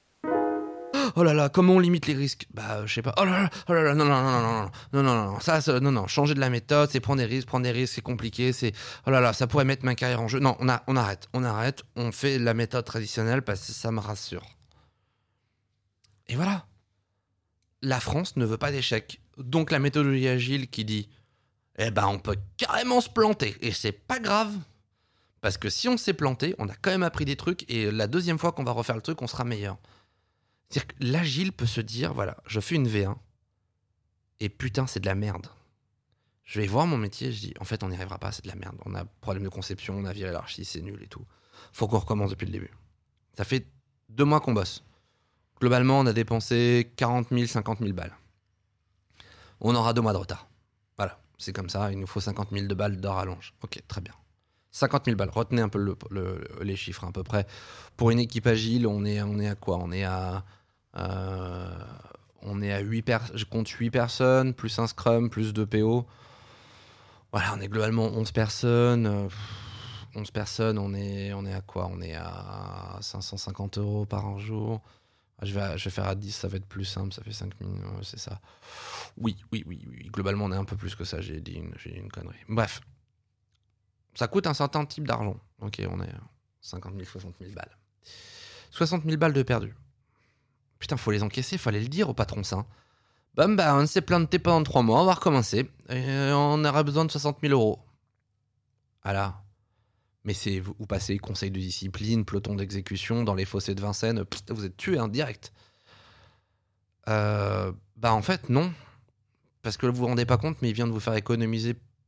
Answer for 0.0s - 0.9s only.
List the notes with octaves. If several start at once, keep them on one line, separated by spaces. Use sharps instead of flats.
D#4 F4 G#4 B4